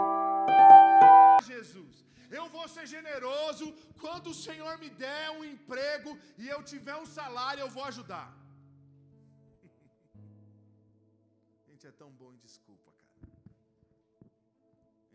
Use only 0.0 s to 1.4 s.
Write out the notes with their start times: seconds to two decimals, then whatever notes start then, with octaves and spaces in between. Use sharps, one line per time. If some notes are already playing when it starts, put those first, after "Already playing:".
Already playing: G3 E4
0.48 G5
0.58 A5
0.70 G5
1.01 B4